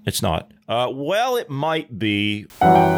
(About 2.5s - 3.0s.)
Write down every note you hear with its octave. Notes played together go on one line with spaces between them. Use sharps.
F#2 E3 G3 F#5
G5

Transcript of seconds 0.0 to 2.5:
It's not. Uh, well, it might be.